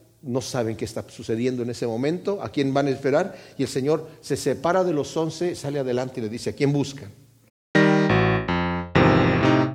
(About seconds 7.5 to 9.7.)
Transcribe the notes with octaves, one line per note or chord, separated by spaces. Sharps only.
D#3 G3 A#6
A1 F#4
F2
G#1 E2 C3 D#3 F3
A2 C3 D#4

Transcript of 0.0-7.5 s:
no saben qué está sucediendo en ese momento, a quién van a esperar. Y el Señor se separa de los once, sale adelante y le dice, ¿a quién buscan?